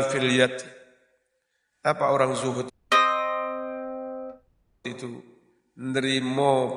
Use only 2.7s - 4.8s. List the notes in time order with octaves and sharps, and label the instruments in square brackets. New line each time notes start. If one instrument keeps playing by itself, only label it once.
[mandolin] C4 D#5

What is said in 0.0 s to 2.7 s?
fil yad. Apa orang zuhud